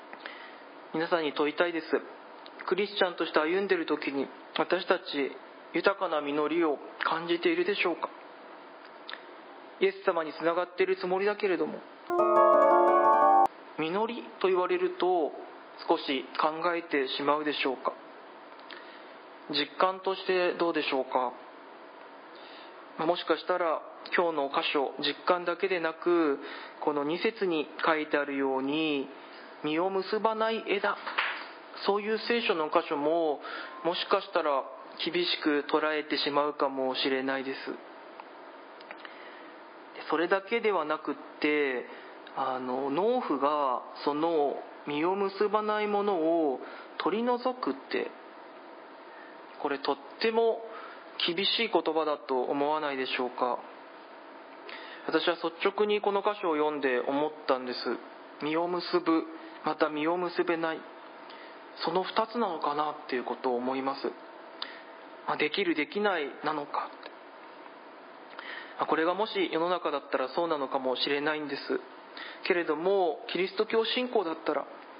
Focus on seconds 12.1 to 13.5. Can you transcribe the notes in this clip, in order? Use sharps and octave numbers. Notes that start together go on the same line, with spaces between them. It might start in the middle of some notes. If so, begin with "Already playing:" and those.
Already playing: F4
A3 D#5
A3 C#5
D4
C#5
F4
A3 F#5
A3
G5
D4